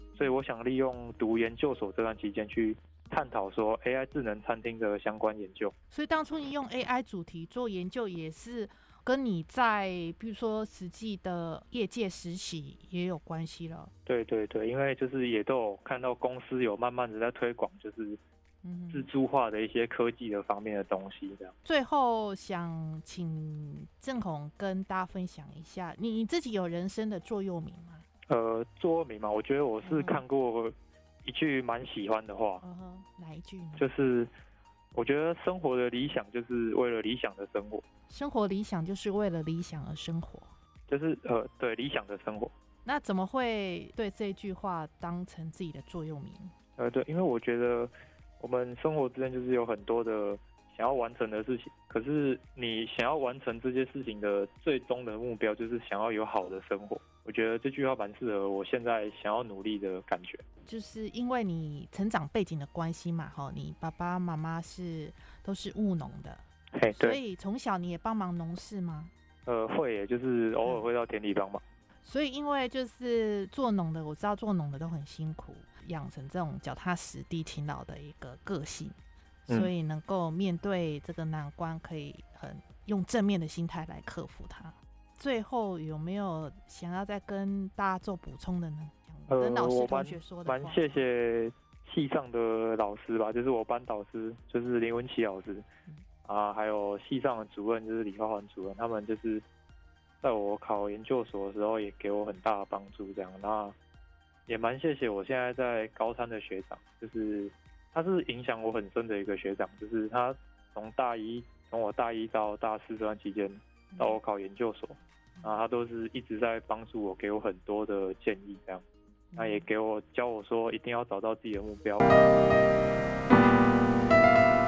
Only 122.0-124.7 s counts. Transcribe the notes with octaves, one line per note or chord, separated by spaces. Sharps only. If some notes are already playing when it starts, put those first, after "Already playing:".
Already playing: C3 E3 G3 A#3 F5
D#5
D#5
A#2 G3 B3
E5
F5
E5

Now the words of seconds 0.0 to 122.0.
所以我想利用读研究所这段期间去 探讨说 AI 智能餐厅的相关研究。所以当初你用 AI 主题做研究，也是 跟你在比如说实际的业界实习也有关系了。对对对，因为就是也都有看到公司有慢慢的在推广，就是。自助化的一些科技的方面的东西，这样。最后想请郑红跟大家分享一下，你你自己有人生的座右铭吗？呃，座右铭嘛，我觉得我是看过一句蛮喜欢的话。嗯，哪一句？就是我觉得生活的理想就是为了理想的生活。生活理想就是为了理想而生活。就是呃，对理想的生活。那怎么会对这句话当成自己的座右铭？呃，对，因为我觉得。我们生活之间就是有很多的想要完成的事情，可是你想要完成这些事情的最终的目标，就是想要有好的生活。我觉得这句话蛮适合我现在想要努力的感觉。就是因为你成长背景的关系嘛，哈，你爸爸妈妈是都是务农的，嘿，所以从小你也帮忙农事吗？呃，会，就是偶尔会到田里帮忙。所以，因为就是做农的，我知道做农的都很辛苦，养成这种脚踏实地、勤劳的一个个性，所以能够面对这个难关，可以很用正面的心态来克服它。最后有没有想要再跟大家做补充的呢？跟老师同学说的蛮谢谢系上的老师吧， 就是我班导师，就是林文琪老师啊，还有系上的主任，就是李浩环主任，他们就是。在我考研究所的时候，也给我很大的帮助。这样，那也蛮谢谢我现在在高三的学长，就是他是影响我很深的一个学长。就是他从大一，从我大一到大四这段期间，到我考研究所，然后他都是一直在帮助我，给我很多的建议。这样，那也给我教我说，一定要找到自己的目标。